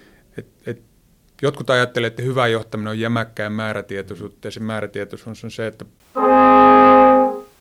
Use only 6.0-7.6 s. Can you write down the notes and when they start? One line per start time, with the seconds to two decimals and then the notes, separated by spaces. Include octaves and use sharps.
6.17 G#3 A#3 C4 G#4 C5 D#6